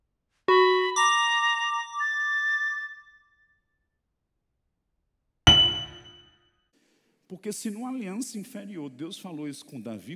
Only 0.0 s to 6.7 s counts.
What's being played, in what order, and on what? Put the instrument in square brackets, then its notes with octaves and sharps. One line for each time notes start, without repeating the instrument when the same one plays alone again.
[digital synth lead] F#4 [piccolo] B5
[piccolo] A#5 [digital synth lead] D6
[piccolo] A6
[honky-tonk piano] F#7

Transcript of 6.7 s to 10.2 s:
Porque se numa aliança inferior Deus falou isso com Davi,